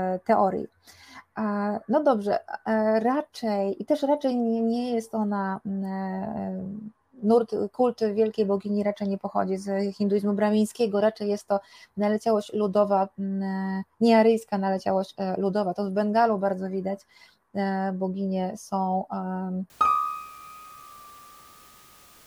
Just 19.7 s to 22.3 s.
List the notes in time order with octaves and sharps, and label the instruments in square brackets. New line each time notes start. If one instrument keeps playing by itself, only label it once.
[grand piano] D6 D#6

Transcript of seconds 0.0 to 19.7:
teorii. No dobrze, raczej i też raczej nie, nie jest ona mm, nurt, kult wielkiej bogini raczej nie pochodzi z hinduizmu bramińskiego, raczej jest to naleciałość ludowa, mm, niearyjska naleciałość e, ludowa. To w Bengalu bardzo widać. E, boginie są